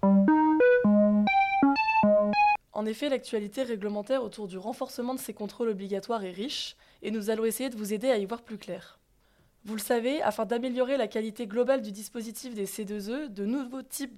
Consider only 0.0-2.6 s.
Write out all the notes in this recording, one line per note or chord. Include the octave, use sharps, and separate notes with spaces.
G3
D#4
B4
G#3
G5
C#4
A5
G#3
G#5